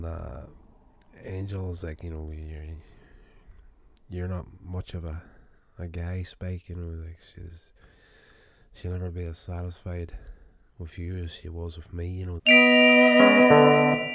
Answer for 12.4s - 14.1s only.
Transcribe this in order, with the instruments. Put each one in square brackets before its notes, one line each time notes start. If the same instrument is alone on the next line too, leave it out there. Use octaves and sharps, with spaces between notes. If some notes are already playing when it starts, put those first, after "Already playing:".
[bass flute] B3 [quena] D#5 [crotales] B6 D7 F7
[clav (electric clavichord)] G#3 C#4
D3 A4